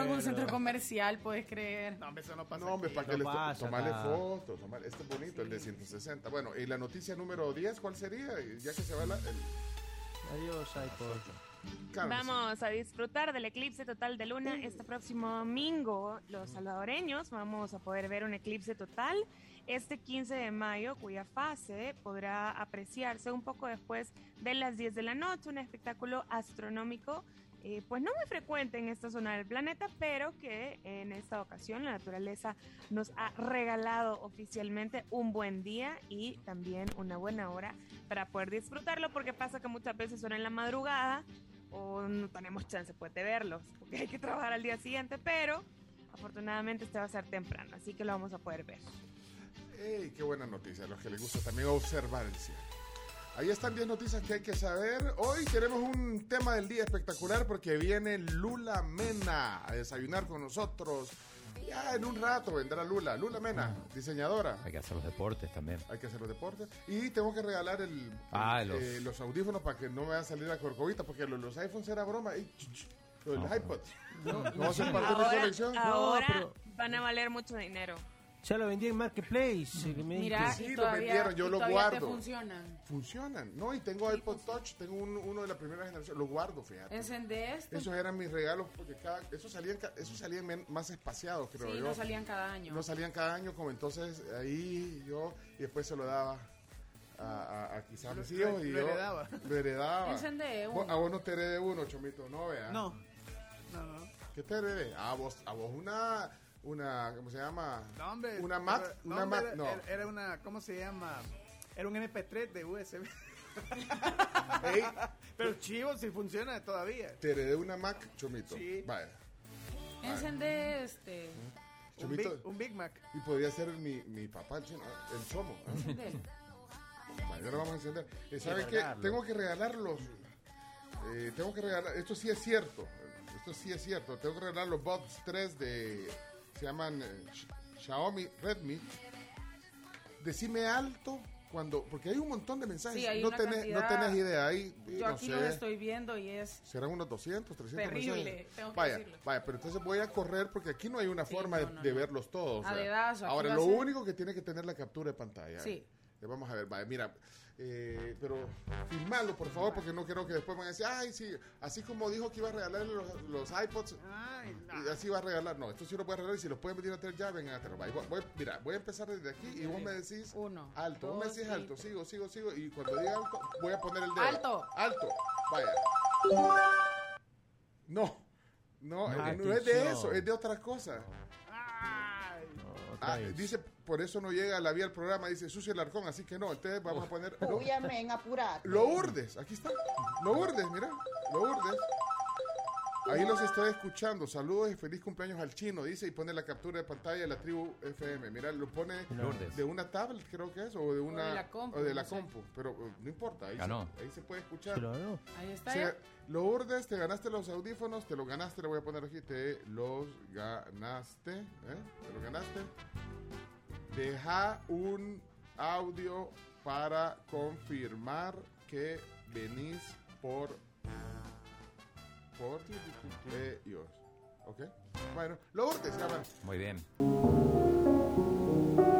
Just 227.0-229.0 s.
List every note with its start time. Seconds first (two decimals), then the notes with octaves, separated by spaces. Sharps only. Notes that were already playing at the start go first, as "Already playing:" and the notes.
Already playing: C#3 G#3
227.23 D#2
227.55 F4
227.86 C#4
228.17 F#3
228.47 D#3
228.78 F#4